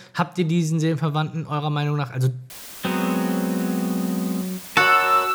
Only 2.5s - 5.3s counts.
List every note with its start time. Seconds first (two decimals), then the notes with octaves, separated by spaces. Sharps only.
2.85 F#3 G#3 B3 C4
4.77 F#4 A#4 C#5 F#5 A5 E6